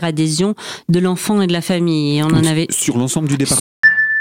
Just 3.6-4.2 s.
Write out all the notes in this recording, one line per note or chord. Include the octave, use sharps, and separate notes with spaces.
A6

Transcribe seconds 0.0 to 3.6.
adhésion de l'enfant et de la famille. Et on en avait Sur l'ensemble du département.